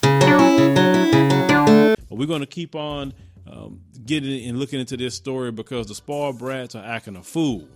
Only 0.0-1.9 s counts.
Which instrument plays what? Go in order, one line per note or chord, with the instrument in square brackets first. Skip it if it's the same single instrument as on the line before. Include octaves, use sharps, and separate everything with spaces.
[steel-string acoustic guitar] C#3
F#3
[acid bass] D4
[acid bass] C#4 [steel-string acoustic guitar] E4
[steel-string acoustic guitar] C#3
[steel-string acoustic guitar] F#3 [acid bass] D4
[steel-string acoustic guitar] E4
[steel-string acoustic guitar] C#3 [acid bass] C#4
[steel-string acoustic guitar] F#3
[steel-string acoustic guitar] D3 [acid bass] D4
[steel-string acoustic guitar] A3